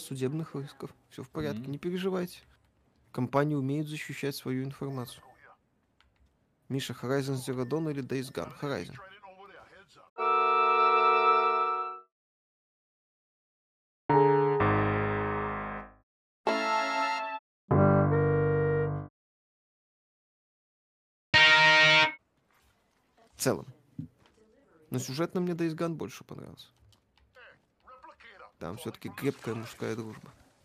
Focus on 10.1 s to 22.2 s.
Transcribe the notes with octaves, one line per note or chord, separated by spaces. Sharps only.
A3 F#4 A#4 E5 D6 E6
D3 G#4 A#5
G#1 G#2
A3 C#4 E4 E5 F5 A5 A#5 F6
G1 G3
A#4
D#4 A#4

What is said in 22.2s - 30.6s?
В целом. Но сюжетно мне Days Gone больше понравился. Там все-таки крепкая мужская дружба.